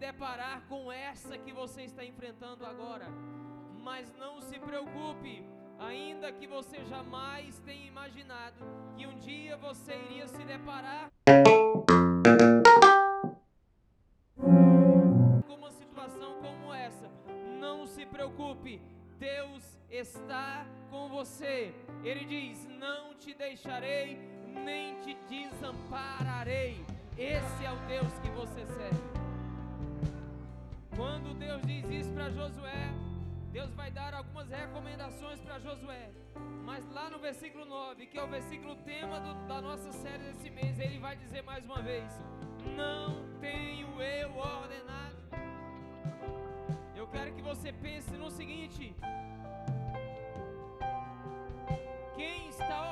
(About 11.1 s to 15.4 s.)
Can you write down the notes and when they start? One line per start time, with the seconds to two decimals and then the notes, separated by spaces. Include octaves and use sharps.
11.27 C#3
11.46 A3
11.89 F2
12.25 A#2
12.39 A#2
12.65 A#4
12.82 G4
14.41 F3 F#3 C4 C#4
15.08 G#2 B2